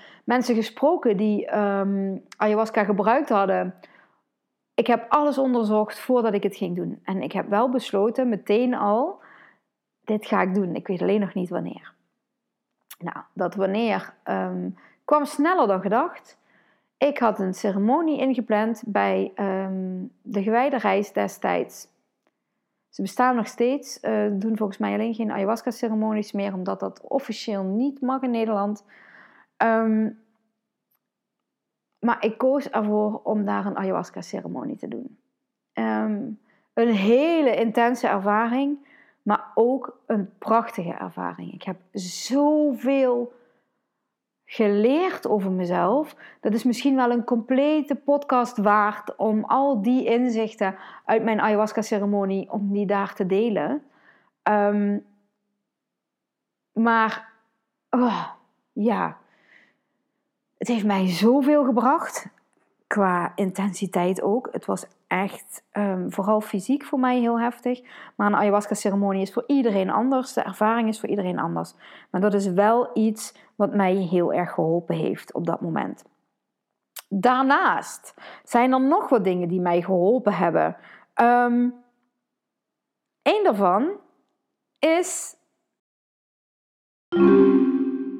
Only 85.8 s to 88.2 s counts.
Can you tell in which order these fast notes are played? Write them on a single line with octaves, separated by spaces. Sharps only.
F4 G3 C#4 C4 G4